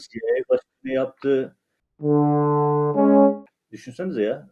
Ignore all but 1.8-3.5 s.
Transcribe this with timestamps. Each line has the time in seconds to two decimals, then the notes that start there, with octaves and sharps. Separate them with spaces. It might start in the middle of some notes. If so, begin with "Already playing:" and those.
2.02 D3
2.94 G#3 C#4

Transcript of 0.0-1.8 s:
CIA başkanı yaptı.